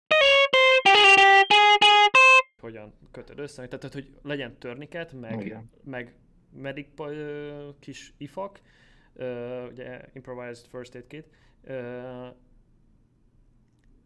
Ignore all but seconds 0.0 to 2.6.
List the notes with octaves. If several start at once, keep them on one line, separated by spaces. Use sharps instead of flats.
D#5
C#5
C5
G4
G#4
G4
G4
G#4
G#4
C5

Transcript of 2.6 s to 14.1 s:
hogyan kötöd össze, tehát hogy legyen törniket, meg, Igen. meg medic ö, kis ifak, ö, ugye improvised first aid kit, ö,